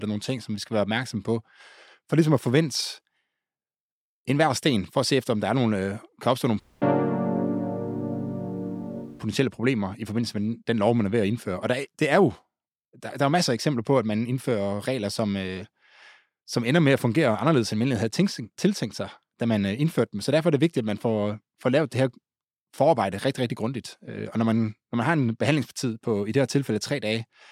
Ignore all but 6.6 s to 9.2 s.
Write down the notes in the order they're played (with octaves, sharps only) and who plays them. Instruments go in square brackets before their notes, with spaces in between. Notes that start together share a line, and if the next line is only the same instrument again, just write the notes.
[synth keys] A2 C#3 F#3 A#3 D4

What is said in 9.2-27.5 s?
potentielle problemer i forbindelse med den lov, man er ved at indføre. Og der, det er jo der, der er masser af eksempler på, at man indfører regler, som, øh, som ender med at fungere anderledes, end man havde tænkt, tiltænkt sig, da man øh, indførte dem. Så derfor er det vigtigt, at man får, får lavet det her forarbejde rigtig, rigtig grundigt. Øh, og når man, når man har en behandlingstid på, i det her tilfælde, tre dage,